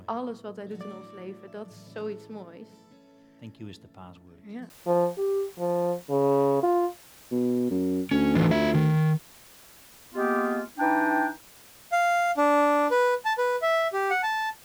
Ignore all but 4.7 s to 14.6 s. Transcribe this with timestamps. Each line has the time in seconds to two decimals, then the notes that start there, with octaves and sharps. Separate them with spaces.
4.87 F3
5.17 G4
5.59 F3
6.10 C#3
6.63 F4
7.31 B2
7.70 F#2
8.11 D2 C#4
8.35 A2 D#3 E3
8.51 F4 E5
8.75 D#3
10.15 G#3 A#3 B3 F4 G4
10.77 E3 D4 D#4 G5
11.92 F5
12.37 D4
12.91 B4
13.25 A5
13.38 B4
13.62 E5
13.93 G4
14.10 F#5
14.23 A5